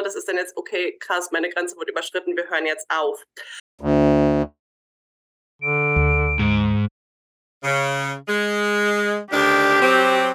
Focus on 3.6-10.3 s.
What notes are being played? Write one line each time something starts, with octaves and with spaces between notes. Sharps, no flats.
D2
D3 D7
D2
G#2
C#3
G#3
D2 D#3 D4 G4
F#3 C4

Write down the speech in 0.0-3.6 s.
Das ist dann jetzt, okay, krass, meine Grenze wird überschritten, wir hören jetzt auf.